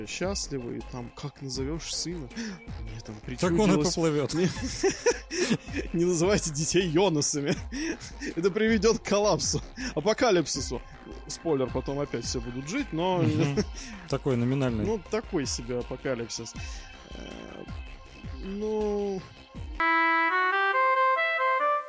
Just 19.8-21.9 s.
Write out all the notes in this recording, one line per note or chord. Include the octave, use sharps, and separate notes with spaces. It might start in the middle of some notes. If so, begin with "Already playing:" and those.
Already playing: E4
F#4
G4
C5
C5
E5
C5
D5